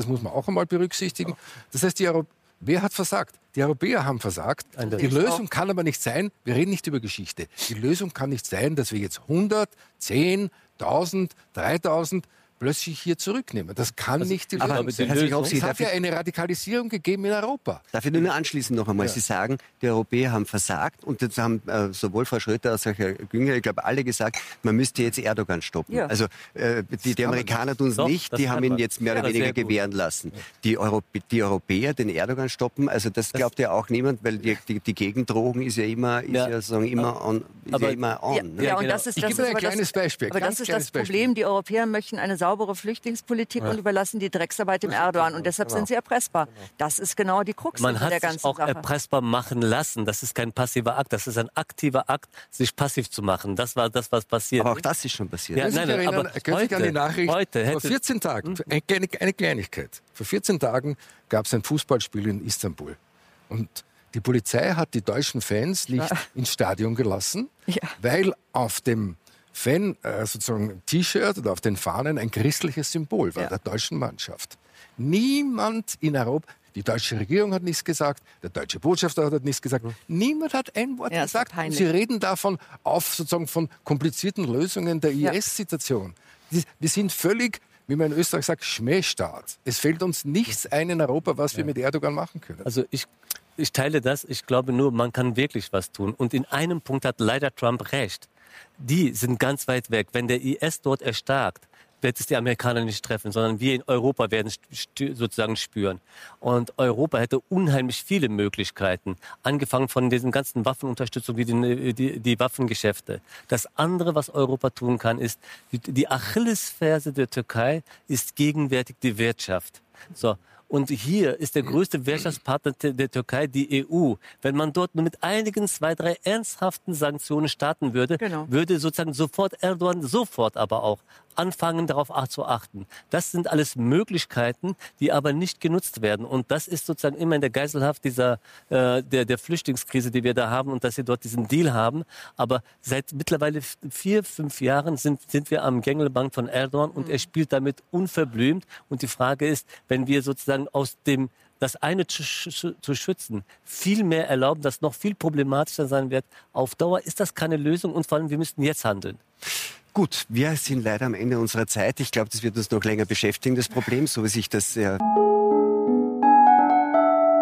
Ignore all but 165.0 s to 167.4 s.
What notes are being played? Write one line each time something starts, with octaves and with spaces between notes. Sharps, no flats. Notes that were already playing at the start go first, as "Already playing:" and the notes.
Already playing: A3 G#5
G#4
D4
B3
D4 G#5
F#5
D4
F#5
D4 E5